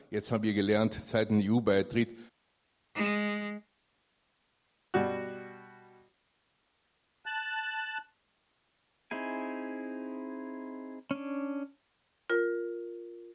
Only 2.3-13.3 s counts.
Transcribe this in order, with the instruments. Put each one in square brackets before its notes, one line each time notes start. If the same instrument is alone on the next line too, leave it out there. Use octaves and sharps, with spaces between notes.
[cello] G#3
[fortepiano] B2 G3 F#4
[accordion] A5 F#6
[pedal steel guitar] C4 D#4 E4 G#4 G#5
C#4 D4
[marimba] F4 A#4